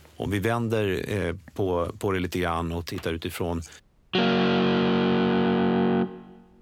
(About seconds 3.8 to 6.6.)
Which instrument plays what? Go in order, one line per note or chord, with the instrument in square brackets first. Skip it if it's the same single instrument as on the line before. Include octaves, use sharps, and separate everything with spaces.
[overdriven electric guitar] F#3 A#3